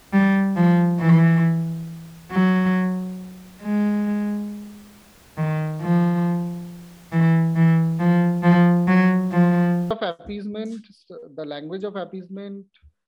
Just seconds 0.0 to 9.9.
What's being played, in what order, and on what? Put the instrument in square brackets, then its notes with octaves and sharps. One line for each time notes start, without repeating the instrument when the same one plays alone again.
[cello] G3
F3
E3
F#3
G#3
D#3
F3
E3
E3
F3
F3
F#3
F3